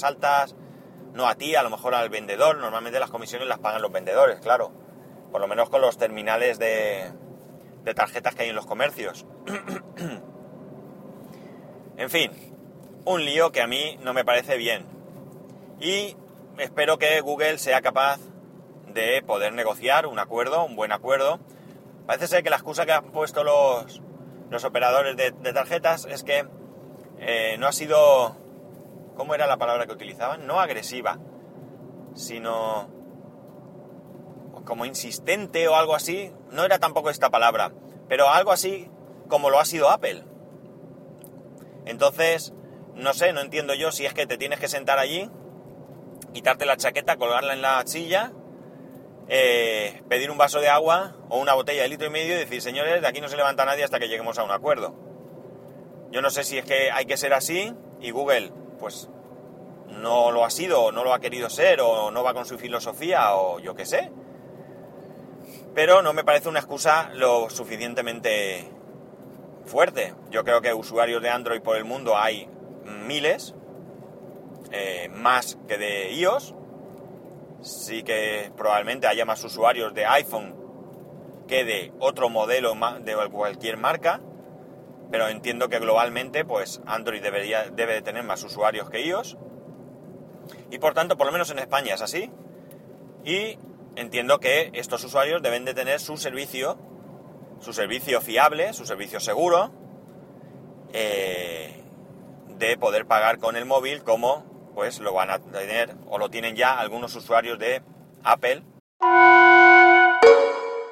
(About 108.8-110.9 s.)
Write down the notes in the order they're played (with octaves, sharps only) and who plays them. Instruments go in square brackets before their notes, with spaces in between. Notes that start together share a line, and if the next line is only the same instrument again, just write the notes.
[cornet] F4 [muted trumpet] F#5 [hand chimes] B5
[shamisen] A#4 C#5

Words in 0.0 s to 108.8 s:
altas. No a ti, a lo mejor al vendedor. Normalmente las comisiones las pagan los vendedores, claro. Por lo menos con los terminales de, de tarjetas que hay en los comercios. en fin, un lío que a mí no me parece bien. Y espero que Google sea capaz de poder negociar un acuerdo, un buen acuerdo. Parece ser que la excusa que han puesto los, los operadores de, tarjetas es que eh, no ha sido, ¿cómo era la palabra que utilizaban? No agresiva, sino como insistente o algo así. No era tampoco esta palabra, pero algo así como lo ha sido Apple. Entonces, no sé, no entiendo yo si es que te tienes que sentar allí quitarte la chaqueta, colgarla en la silla, eh, pedir un vaso de agua o una botella de litro y medio y decir, señores, de aquí no se levanta nadie hasta que lleguemos a un acuerdo. Yo no sé si es que hay que ser así y Google, pues, no lo ha sido, o no lo ha querido ser, o no va con su filosofía, o yo qué sé. Pero no me parece una excusa lo suficientemente fuerte. Yo creo que usuarios de Android por el mundo hay miles, eh, más que de iOS. Sí que probablemente haya más usuarios de iPhone que de otro modelo de cualquier marca, pero entiendo que globalmente pues Android debería, debe de tener más usuarios que iOS. Y por tanto, por lo menos en España es así. Y entiendo que estos usuarios deben de tener su servicio, su servicio fiable, su servicio seguro, eh, de poder pagar con el móvil como pues lo van a tener o lo tienen ya algunos usuarios de Apple